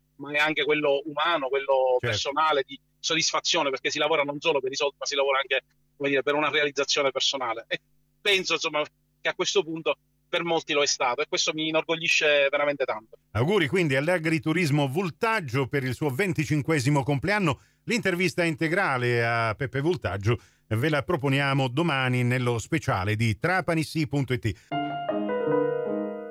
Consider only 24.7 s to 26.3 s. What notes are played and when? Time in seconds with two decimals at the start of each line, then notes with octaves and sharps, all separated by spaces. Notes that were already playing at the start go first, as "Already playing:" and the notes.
24.71 D3 F5
24.90 F5
25.09 G#3 D#4 D#5
25.29 B4
25.40 A#4
25.46 D3 B4
25.85 G#3 D#4